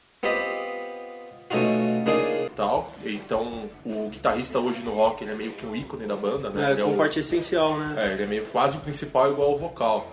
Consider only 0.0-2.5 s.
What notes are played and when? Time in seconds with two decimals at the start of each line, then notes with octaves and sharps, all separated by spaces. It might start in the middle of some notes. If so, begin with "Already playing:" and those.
0.23 B3 C4 F4 G4 D#5 B5
1.51 B2 A3 C#4 D#4 F4 F#4
2.06 C#3 A#3 D4 D#4 F4 G#4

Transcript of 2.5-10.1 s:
tal. Então o guitarrista hoje no rock, ele é meio que um ícone da banda, né? É, Ele é o- parte essencial, né? é, ele é meio quase o principal igual ao vocal.